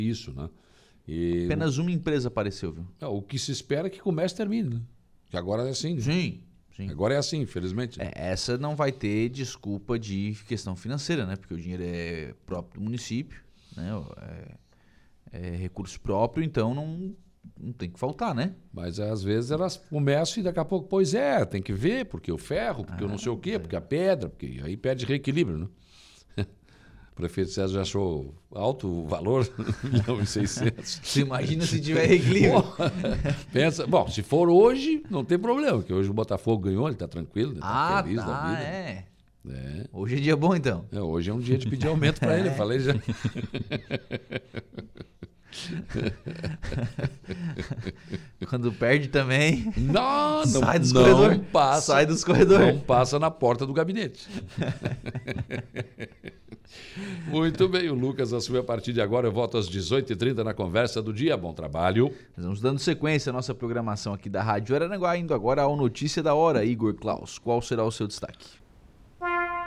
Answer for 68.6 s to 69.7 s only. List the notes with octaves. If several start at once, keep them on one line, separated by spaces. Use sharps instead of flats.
F4